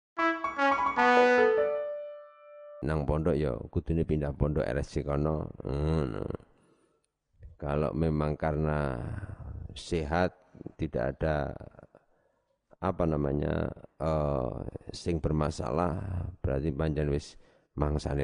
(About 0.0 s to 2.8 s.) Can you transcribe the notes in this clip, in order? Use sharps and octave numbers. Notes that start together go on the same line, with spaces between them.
E4 C#6
C#6
C#4
C#6
B5
C#6
B3 A5
B4
A4
D5